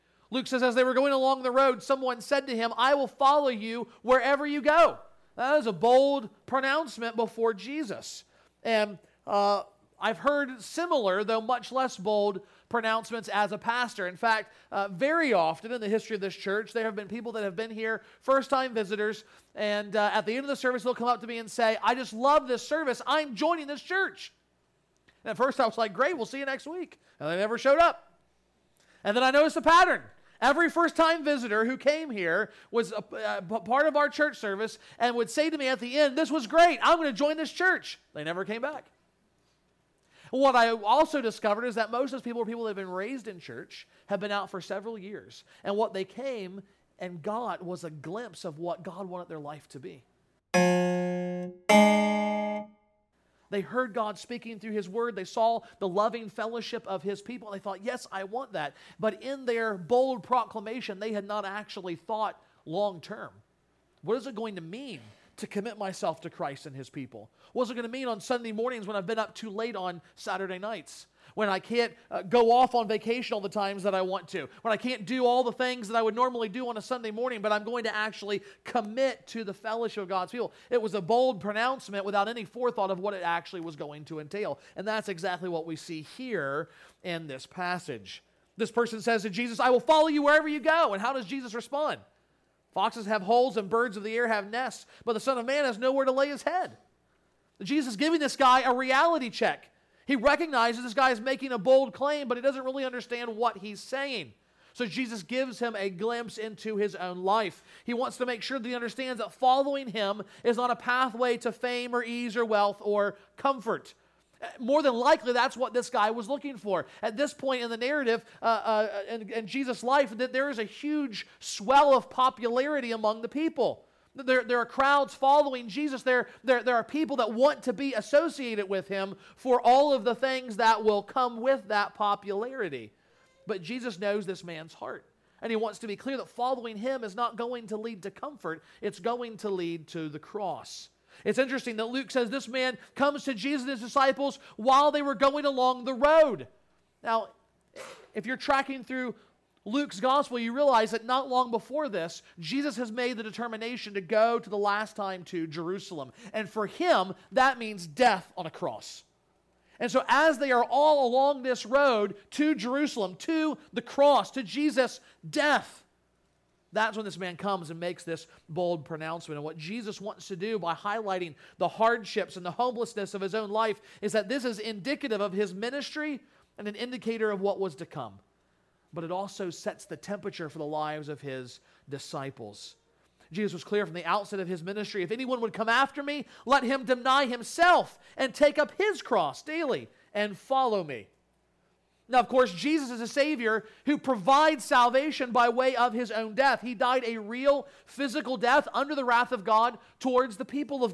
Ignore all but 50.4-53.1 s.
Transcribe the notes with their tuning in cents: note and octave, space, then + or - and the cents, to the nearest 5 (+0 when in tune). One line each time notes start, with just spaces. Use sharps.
F3 +40 G#5 +0
G#3 +10 D4 +45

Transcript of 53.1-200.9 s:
They heard God speaking through His Word. They saw the loving fellowship of His people. They thought, yes, I want that. But in their bold proclamation, they had not actually thought long term? What is it going to mean to commit myself to Christ and His people? What's it going to mean on Sunday mornings when I've been up too late on Saturday nights? When I can't uh, go off on vacation all the times that I want to? When I can't do all the things that I would normally do on a Sunday morning, but I'm going to actually commit to the fellowship of God's people? It was a bold pronouncement without any forethought of what it actually was going to entail. And that's exactly what we see here in this passage. This person says to Jesus, I will follow you wherever you go. And how does Jesus respond? Foxes have holes and birds of the air have nests, but the Son of Man has nowhere to lay his head. Jesus is giving this guy a reality check. He recognizes this guy is making a bold claim, but he doesn't really understand what he's saying. So Jesus gives him a glimpse into his own life. He wants to make sure that he understands that following him is not a pathway to fame or ease or wealth or comfort. More than likely, that's what this guy was looking for. At this point in the narrative, uh, uh, in, in Jesus' life, that there is a huge swell of popularity among the people. There, there are crowds following Jesus. There, there, there are people that want to be associated with him for all of the things that will come with that popularity. But Jesus knows this man's heart. And he wants to be clear that following him is not going to lead to comfort, it's going to lead to the cross. It's interesting that Luke says this man comes to Jesus and his disciples while they were going along the road. Now, if you're tracking through Luke's gospel, you realize that not long before this, Jesus has made the determination to go to the last time to Jerusalem. And for him, that means death on a cross. And so, as they are all along this road to Jerusalem, to the cross, to Jesus' death, that's when this man comes and makes this bold pronouncement. And what Jesus wants to do by highlighting the hardships and the homelessness of his own life is that this is indicative of his ministry and an indicator of what was to come. But it also sets the temperature for the lives of his disciples. Jesus was clear from the outset of his ministry if anyone would come after me, let him deny himself and take up his cross daily and follow me. Now, of course, Jesus is a Savior who provides salvation by way of his own death. He died a real physical death under the wrath of God towards the people of